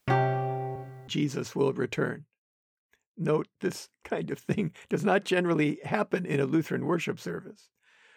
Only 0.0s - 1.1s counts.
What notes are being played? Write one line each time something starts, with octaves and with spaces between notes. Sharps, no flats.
C3 C#4 G4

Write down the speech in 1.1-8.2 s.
Jesus will return. Note this kind of thing does not generally happen in a Lutheran worship service.